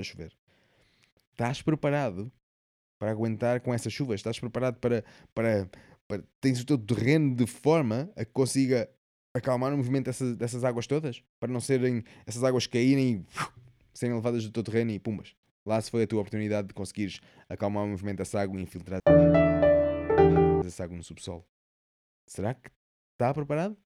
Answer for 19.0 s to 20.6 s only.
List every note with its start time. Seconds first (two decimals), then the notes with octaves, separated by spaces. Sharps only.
19.07 E2 D3 D5
19.34 E5
19.62 D5
20.10 A4
20.18 E2 D3 G4
20.36 G4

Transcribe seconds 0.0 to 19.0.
chover. Estás preparado para aguentar com essas chuvas? Estás preparado para, para, para. Tens o teu terreno de forma a que consiga acalmar o movimento dessas, dessas águas todas? Para não serem essas águas caírem e serem levadas do teu terreno e pumas. Lá se foi a tua oportunidade de conseguires acalmar o movimento dessa água e infiltrar